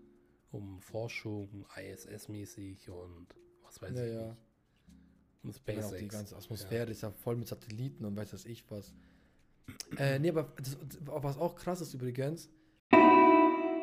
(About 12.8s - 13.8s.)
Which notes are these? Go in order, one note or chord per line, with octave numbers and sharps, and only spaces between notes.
D#4 E4 F#4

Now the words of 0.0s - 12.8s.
um Forschung, ISS-mäßig und was weiß Ja, ich ja. nicht. Und Ja, SpaceX. die ganze Atmosphäre ist ja voll mit Satelliten und weiß was ich was. Äh, nee, aber das, was auch krass ist übrigens,